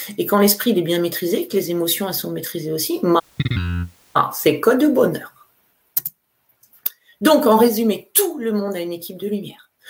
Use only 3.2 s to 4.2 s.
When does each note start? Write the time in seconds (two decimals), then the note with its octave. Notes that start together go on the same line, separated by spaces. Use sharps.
3.40 C#3
3.45 A2
3.50 A#2
3.56 F2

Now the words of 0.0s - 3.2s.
Et quand l'esprit est bien maîtrisé, que les émotions sont maîtrisées aussi,